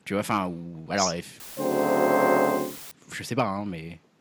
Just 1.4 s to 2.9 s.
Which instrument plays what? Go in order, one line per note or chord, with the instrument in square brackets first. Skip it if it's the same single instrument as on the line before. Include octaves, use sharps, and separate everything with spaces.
[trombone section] D2 C#3 F#3 C4 C5